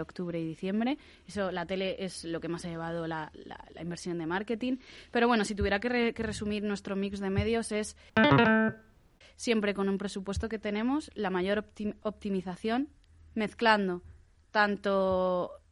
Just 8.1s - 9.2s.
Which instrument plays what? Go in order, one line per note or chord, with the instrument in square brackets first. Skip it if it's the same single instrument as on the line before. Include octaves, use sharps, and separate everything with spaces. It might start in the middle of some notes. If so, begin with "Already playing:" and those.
[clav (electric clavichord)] A3
D4
C#3
A#3
A3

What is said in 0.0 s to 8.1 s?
octubre y diciembre. Eso, la tele es lo que más ha llevado la, la, inversión de marketing. Pero bueno, si tuviera que, resumir nuestro mix de medios, es